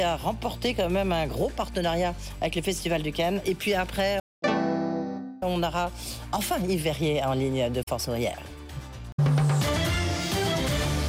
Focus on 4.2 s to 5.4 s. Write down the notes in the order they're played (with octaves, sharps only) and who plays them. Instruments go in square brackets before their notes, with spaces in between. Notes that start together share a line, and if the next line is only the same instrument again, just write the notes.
[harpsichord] G2 B2 [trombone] E3 [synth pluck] A3 D5 [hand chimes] C4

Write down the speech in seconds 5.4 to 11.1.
on aura enfin Yves Verrier en ligne de Force ouvrière.